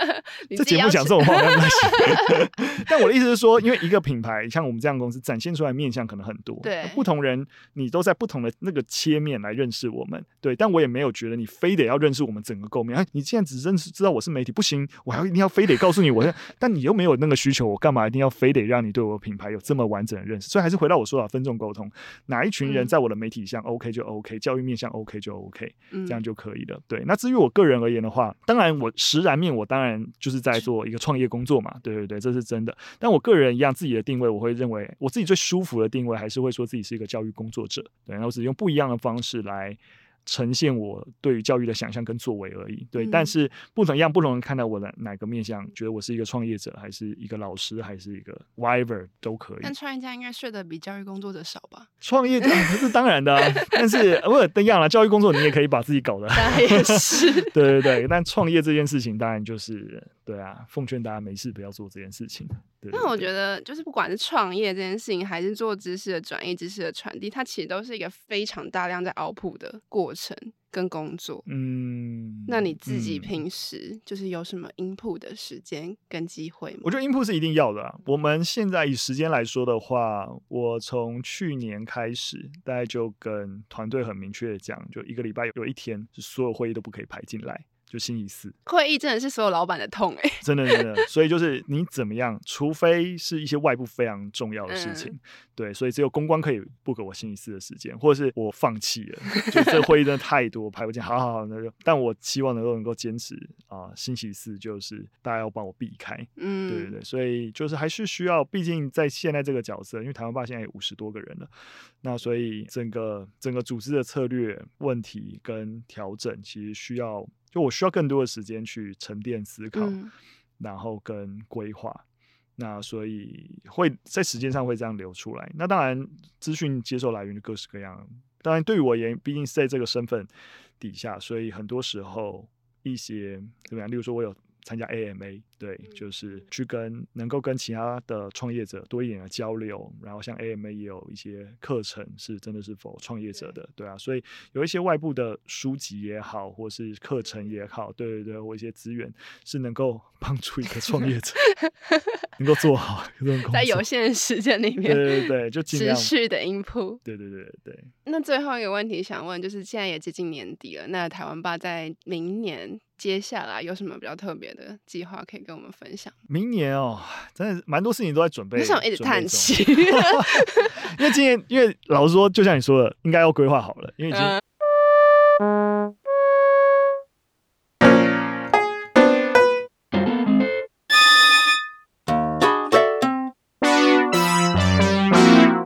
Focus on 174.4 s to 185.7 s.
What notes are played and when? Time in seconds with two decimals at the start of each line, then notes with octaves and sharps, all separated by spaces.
174.62 D5
175.40 G#3
176.08 C#5
177.81 A#2 F3 A#3 C#4
178.54 G#4
178.96 B3 C4 D4
179.35 B4
179.93 F#2 F#3 G3 F4 C5
180.06 A#3 B3 A4
180.26 G#3 C4
180.40 A4 C5
180.90 D#6 A6
182.08 D#2
182.42 D4 F#4 G#4 D#5 B5
182.72 F#4 A4 C5 D5 E5
183.02 C4
183.62 B3 D4 F#4
184.12 F3 B5 E6
184.54 F#2 D5
184.79 G3
185.11 F3 A#3 C4 E4 F#4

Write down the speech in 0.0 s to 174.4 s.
这节目讲这种话 不行。但我的意思是说，因为一个品牌像我们这样的公司，展现出来面向可能很多，对，不同人你都在不同的那个切面来认识我们，对。但我也没有觉得你非得要认识我们整个构面。哎，你现在只认识知道我是媒体不行，我还要一定要非得告诉你我，但你又没有那个需求，我干嘛一定要非得让你对我品牌有这么完整的认识？所以还是回到我说的分众沟通，哪一群人在我。我的媒体上 OK 就 OK，教育面向 OK 就 OK，这样就可以了。对，那至于我个人而言的话，当然我实然面我当然就是在做一个创业工作嘛，对对对，这是真的。但我个人一样自己的定位，我会认为我自己最舒服的定位还是会说自己是一个教育工作者。对，然后只用不一样的方式来。呈现我对于教育的想象跟作为而已，对，嗯、但是不同样不同人看到我的哪个面向，觉得我是一个创业者，还是一个老师，还是一个 whatever 都可以。但创业家应该睡得比教育工作者少吧？创业家是当然的、啊， 但是不是一样了？教育工作你也可以把自己搞得，也是， 对对对。但创业这件事情，当然就是对啊，奉劝大家没事不要做这件事情。那我觉得，就是不管是创业这件事情，还是做知识的转移、知识的传递，它其实都是一个非常大量在 output 的过程 跟工作。嗯，那你自己平时就是有什么 input 的时间跟机会吗？我觉得 input 是一定要的啊。我们现在以时间来说的话，我从去年开始，大概就跟团队很明确的讲，就一个礼拜有一天是所有会议都不可以排进来。就星期四会议真的是所有老板的痛哎，真的真的，所以就是你怎么样，除非是一些外部非常重要的事情，嗯、对，所以只有公关可以 book 我星期四的时间，或者是我放弃了，就这会议真的太多排不进，好好好，那就，但我希望能够能够坚持啊、呃，星期四就是大家要帮我避开，嗯，对对对，所以就是还是需要，毕竟在现在这个角色，因为台湾爸现在有五十多个人了，那所以整个整个组织的策略问题跟调整，其实需要。就我需要更多的时间去沉淀思考，嗯、然后跟规划，那所以会在时间上会这样流出来。那当然，资讯接受来源就各式各样。当然，对于我而言，毕竟是在这个身份底下，所以很多时候一些怎么样，例如说我有 参加 AMA。对，就是去跟能够跟其他的创业者多一点的交流，然后像 AMA 也有一些课程是真的是 for 创业者的，对，对啊，所以有一些外部的书籍也好，或是课程也好，对对对，或一些资源 是能够帮助一个创业者 能够做好这种工作，在有限的时间里面，对对对，就持续的 input，对对对对。那最后一个问题想问，就是现在也接近年底了，那台湾吧在明年接下来有什么比较特别的计划可以跟我们分享？明年哦，真的蛮多事情都在准备。为什么一直叹气？因为今年，因为老实说，就像你说的，应该要规划好了，因为已